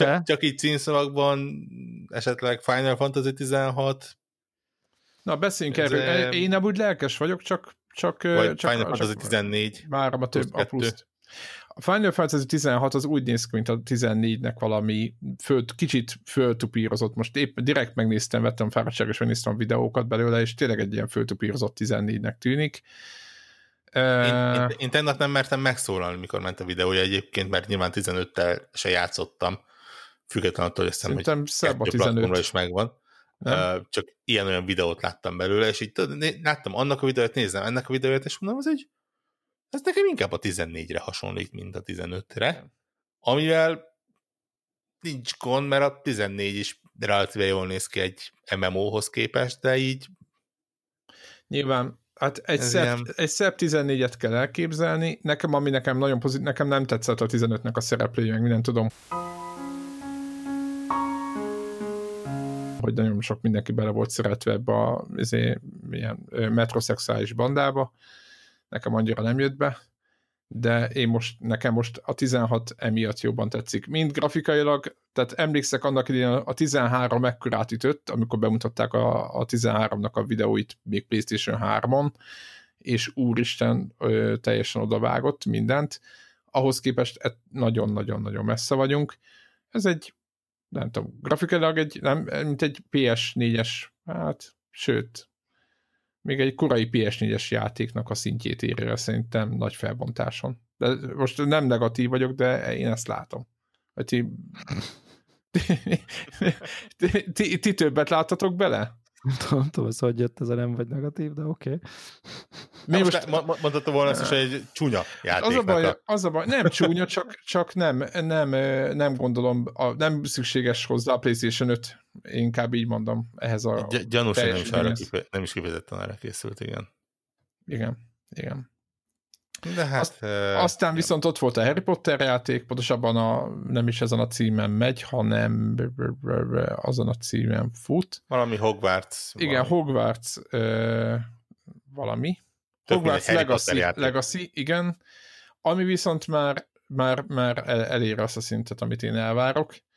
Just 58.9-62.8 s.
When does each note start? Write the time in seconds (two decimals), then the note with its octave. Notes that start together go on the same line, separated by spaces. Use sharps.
59.11 F3 B5 D#6
59.57 C#4
60.01 C#4
60.46 C#4
60.90 C#4 A#5 C#6
61.35 G#3
61.80 G#3
62.25 C#3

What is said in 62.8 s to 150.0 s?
hogy nagyon sok mindenki bele volt szeretve ebbe a izé, ilyen ö, metrosexuális bandába. Nekem annyira nem jött be de én most, nekem most a 16 emiatt jobban tetszik. Mind grafikailag, tehát emlékszek annak idején a 13 mekkorát ütött, amikor bemutatták a, a 13-nak a videóit még PlayStation 3-on, és úristen ö, teljesen odavágott mindent. Ahhoz képest e- nagyon-nagyon-nagyon messze vagyunk. Ez egy, nem tudom, grafikailag egy, nem, mint egy PS4-es, hát, sőt, még egy korai PS4-es játéknak a szintjét el szerintem nagy felbontáson. De most nem negatív vagyok, de én ezt látom. Vagy ti, ti, ti, ti többet láttatok bele? Nem tudom, tudom, ez hogy jött, ez a nem vagy negatív, de oké. Okay. Mi most, most ma- ma- mondhatta volna azt is, hogy egy csúnya Az a, baj, a... az a baj, nem csúnya, csak, csak nem, nem, nem gondolom, a, nem szükséges hozzá a PlayStation 5, én inkább így mondom, ehhez a Gy- gyanús, hogy nem is, arra nem is kifejezetten arra készült, igen. Igen, igen. De hát... Azt- eh, Aztán viszont ott volt a Harry Potter játék, pontosabban a, nem is ezen a címen megy, hanem azon a címen fut. Valami Hogwarts. Igen, valami. Hogwarts ö, valami. Tök Hogwarts Legacy. Legacy, igen. Ami viszont már, már, már el, elér azt a szintet, amit én elvárok.